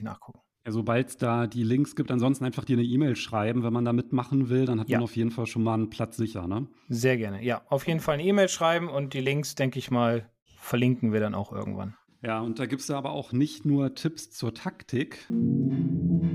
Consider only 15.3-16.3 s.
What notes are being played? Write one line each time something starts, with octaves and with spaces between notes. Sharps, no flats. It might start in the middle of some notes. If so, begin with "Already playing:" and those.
Already playing: F3 A#3
C#3
C3
E3
F2
E3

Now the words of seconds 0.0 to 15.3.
ich nachgucken. Ja, sobald es da die Links gibt, ansonsten einfach dir eine E-Mail schreiben, wenn man da mitmachen will, dann hat Ja. man auf jeden Fall schon mal einen Platz sicher, ne? Sehr gerne. Ja, auf jeden Fall eine E-Mail schreiben und die Links, denke ich mal, verlinken wir dann auch irgendwann. Ja, und da gibt's ja aber auch nicht nur Tipps zur Taktik